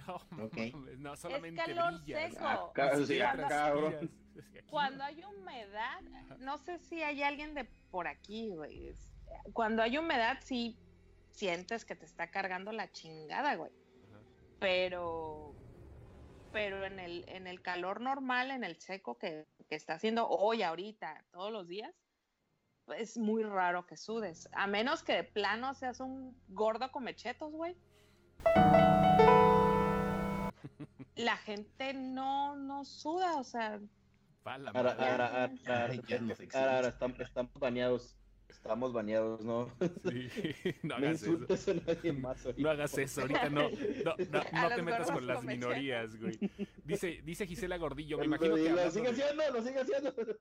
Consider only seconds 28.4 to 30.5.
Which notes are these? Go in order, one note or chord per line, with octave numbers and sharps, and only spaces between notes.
E5
A1 G2 D#3 F#5
E5
F#5
F#5
A4
B4